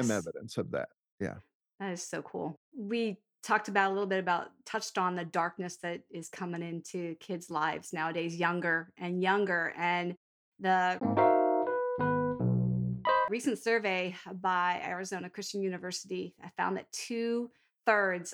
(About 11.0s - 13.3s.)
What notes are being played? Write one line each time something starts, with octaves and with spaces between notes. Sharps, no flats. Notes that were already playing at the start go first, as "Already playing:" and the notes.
G#2 A#3 C4
D#4 F#4 A#4 C5 E5 F5
B4
G#1 B3 B4
B1
C5 D#5 B5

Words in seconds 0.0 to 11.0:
am evidence of that. Yeah. That is so cool. We talked about a little bit about, touched on the darkness that is coming into kids' lives nowadays, younger and younger. And the